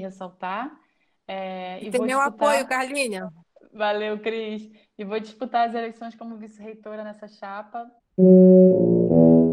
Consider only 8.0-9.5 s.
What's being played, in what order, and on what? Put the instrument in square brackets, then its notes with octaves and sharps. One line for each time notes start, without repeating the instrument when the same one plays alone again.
[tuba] F#3
A#1
E2